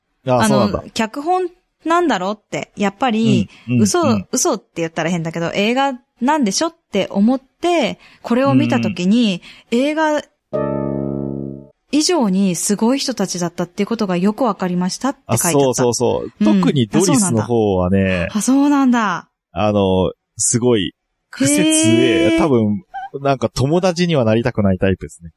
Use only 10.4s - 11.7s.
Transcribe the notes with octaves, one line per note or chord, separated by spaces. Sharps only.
C#2 A4 D5 D#5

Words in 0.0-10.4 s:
あ、あの。、脚本なんだろって、やっぱり、うんうん嘘、うん嘘って言ったら変だけど、映画なんでしょって思って、これを見たときに、映画